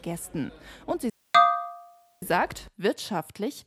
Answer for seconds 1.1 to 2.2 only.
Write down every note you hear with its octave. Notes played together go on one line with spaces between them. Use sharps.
F5 D6 D#6 G6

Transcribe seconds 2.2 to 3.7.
sagt, wirtschaftlich